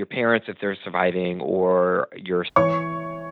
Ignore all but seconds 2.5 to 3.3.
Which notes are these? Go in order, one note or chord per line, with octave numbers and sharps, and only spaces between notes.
E3 C#5 C#6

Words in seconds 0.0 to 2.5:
parents if they're surviving or your